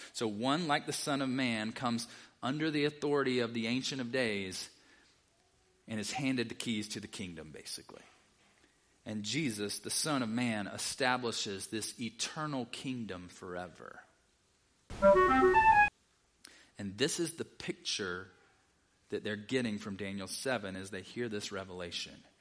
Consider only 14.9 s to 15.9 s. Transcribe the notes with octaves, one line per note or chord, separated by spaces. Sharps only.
G3
F#4
C4
F#4
A5
G#5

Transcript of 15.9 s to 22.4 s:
And this is the picture that they're getting from Daniel 7 as they hear this revelation.